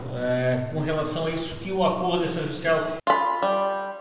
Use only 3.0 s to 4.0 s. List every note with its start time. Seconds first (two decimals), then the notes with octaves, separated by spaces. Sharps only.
3.07 F4 B5
3.42 G3